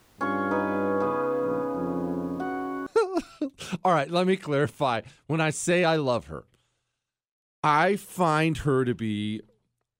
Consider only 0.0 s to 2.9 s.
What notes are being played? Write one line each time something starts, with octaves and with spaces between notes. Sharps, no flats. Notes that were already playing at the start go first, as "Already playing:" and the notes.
G2 C#4 F4 C#6
D#4 B4
C#3 B3
A#1
F2
F#4 F#5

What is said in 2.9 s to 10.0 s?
All right, let me clarify. When I say I love her, I find her to be